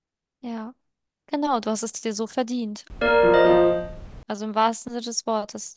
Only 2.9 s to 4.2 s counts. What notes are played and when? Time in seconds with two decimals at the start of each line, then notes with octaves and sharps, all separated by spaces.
3.01 A#3 A#4 D5
3.23 F3
3.33 C5 D#5
3.45 F3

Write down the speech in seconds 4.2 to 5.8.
Also im wahrsten Sinne des Wortes.